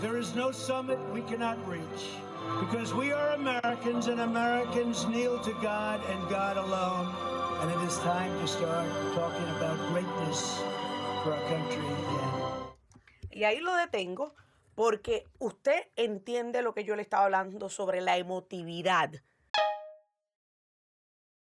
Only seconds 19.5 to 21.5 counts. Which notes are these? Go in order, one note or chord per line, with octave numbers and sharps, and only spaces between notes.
D#5 G#5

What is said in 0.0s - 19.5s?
There is no summit we cannot reach. Because we are Americans, and Americans kneel to God and God alone. And it is time to start talking about greatness for our country again. Y ahí lo detengo porque usted entiende lo que yo le estaba hablando sobre la emotividad,